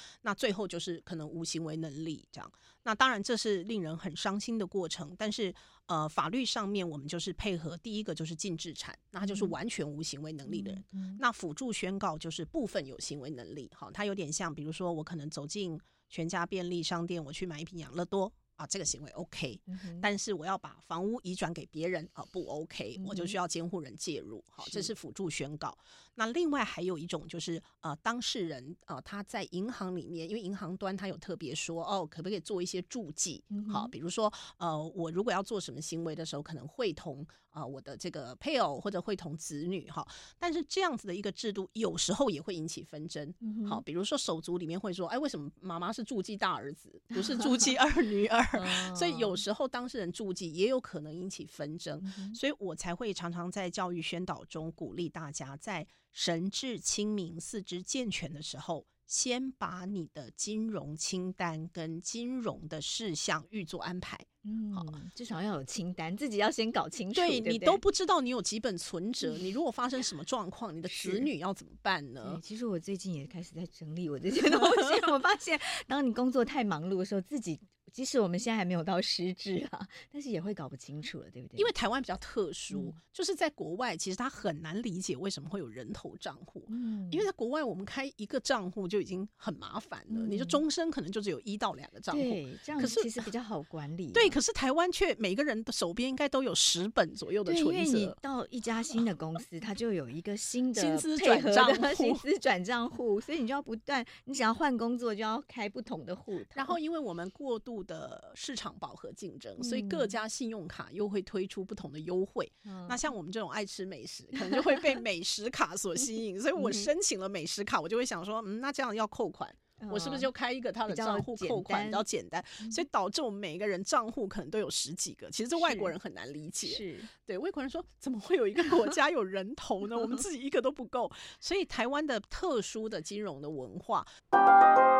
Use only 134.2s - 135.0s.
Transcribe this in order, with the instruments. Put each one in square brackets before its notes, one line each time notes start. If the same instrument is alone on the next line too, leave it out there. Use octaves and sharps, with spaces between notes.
[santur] G3 A#3 C#4 G5
F5
D#5
C5